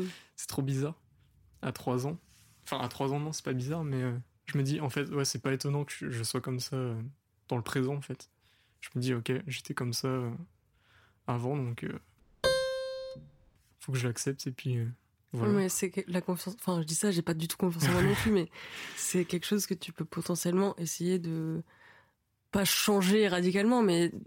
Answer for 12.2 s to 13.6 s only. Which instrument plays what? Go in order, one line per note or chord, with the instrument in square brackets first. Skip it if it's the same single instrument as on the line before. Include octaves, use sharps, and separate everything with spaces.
[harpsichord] C5